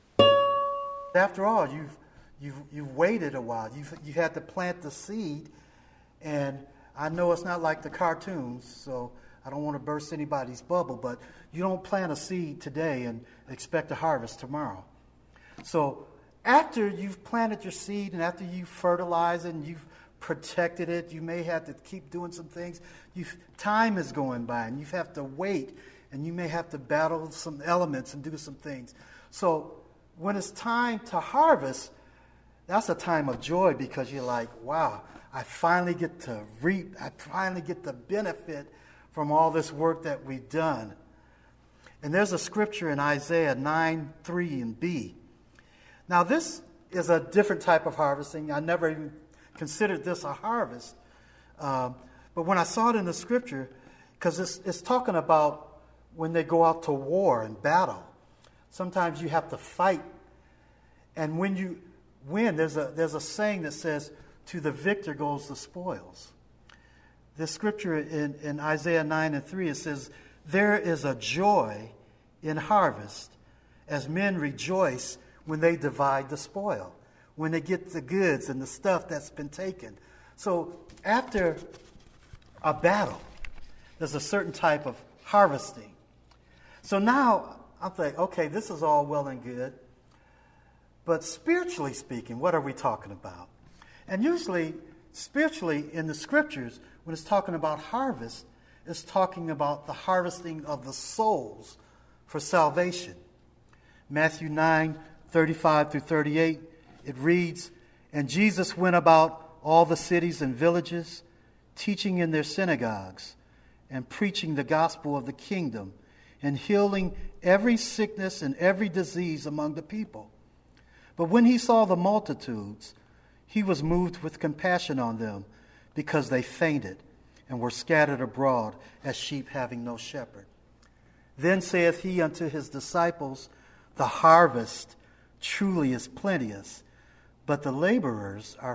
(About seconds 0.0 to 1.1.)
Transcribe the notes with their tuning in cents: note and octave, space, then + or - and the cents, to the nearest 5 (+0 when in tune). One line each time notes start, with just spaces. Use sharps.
C#5 +25